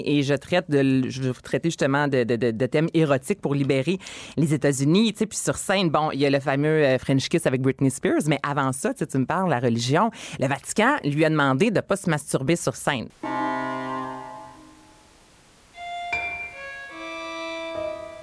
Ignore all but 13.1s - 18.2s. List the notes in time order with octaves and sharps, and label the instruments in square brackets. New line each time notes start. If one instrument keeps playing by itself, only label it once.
[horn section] C3 B5 C6 [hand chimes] D#4
[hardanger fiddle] F5
[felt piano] D7
[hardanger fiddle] C#5
E4 D6
[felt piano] D#5